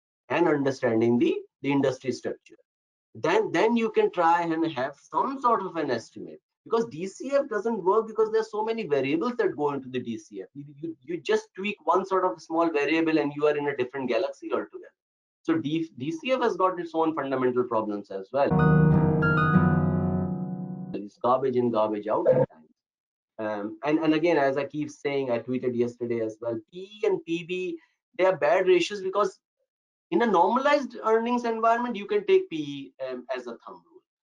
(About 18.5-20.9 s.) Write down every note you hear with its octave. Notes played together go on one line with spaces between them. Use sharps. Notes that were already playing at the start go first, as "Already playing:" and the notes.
Already playing: F1 D#2 D#3 F#3 B3 A#5 C#6
D#6 F#6
F#1 F2 D#3 F#3
F6 G#6
D#6 F#6
F#1 F#2 F3 B3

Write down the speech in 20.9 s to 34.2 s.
It's garbage in, garbage out at times. Um, and, and again, as I keep saying, I tweeted yesterday as well, PE and PB, they are bad ratios because in a normalized earnings environment, you can take PE um, as a thumb rule.